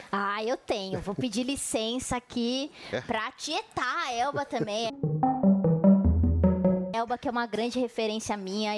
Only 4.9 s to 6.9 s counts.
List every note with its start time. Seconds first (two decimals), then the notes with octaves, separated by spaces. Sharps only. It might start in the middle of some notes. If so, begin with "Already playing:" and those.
Already playing: C#4
5.03 D#3
5.23 C4
5.43 G3
5.64 E3
5.84 G3
6.05 E2
6.24 E2
6.44 F#3
6.65 F#3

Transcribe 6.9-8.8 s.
Elba, que é uma grande referência minha.